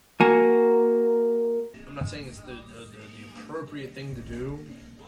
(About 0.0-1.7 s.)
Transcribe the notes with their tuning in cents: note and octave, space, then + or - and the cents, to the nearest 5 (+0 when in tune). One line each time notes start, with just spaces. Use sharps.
A#3 +0 F#4 +0 G#5 +0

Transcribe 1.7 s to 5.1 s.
I'm not saying it's the, the, the, the appropriate thing to do.